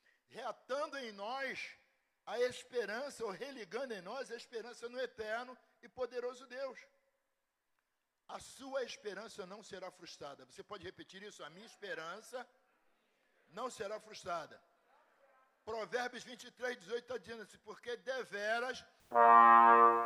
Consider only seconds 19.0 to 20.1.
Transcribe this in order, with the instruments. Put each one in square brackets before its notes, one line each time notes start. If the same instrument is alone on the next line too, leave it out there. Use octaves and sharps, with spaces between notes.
[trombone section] A#2 A#3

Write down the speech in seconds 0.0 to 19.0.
reatando em nós a esperança, ou religando em nós a esperança no eterno e poderoso Deus a sua esperança não será frustrada. Você pode repetir isso? A minha esperança não será frustrada. Provérbios 23, 18 está dizendo assim: porque deveras